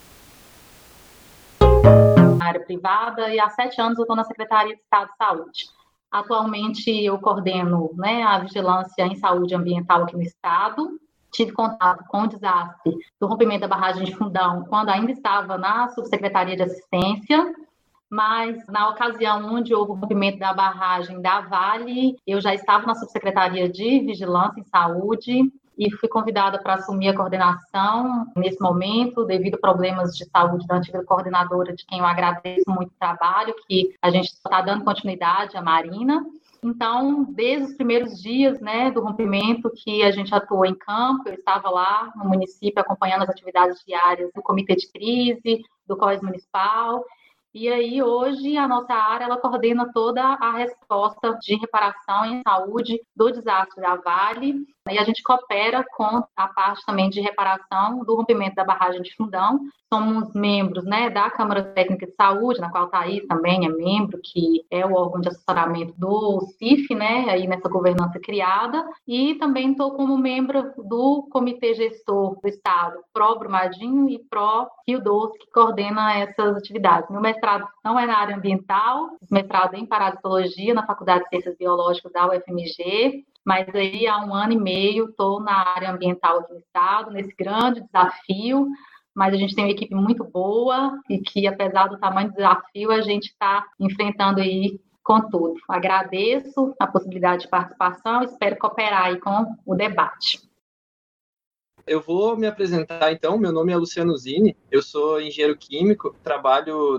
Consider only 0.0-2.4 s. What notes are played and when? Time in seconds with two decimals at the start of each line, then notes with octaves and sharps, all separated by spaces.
1.61 B1 G4 G#4 C5
1.84 A2 G#4 D5 D#5
2.17 C3 F3